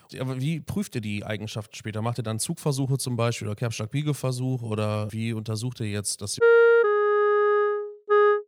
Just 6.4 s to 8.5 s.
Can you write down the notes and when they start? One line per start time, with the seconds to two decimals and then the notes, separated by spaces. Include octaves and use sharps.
6.41 A#4
6.84 G#4
8.10 G#4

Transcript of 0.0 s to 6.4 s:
Aber wie prüft ihr die Eigenschaften später? Macht ihr dann Zugversuche zum Beispiel oder Kerbstock-Biegeversuch oder wie untersucht ihr jetzt, dass die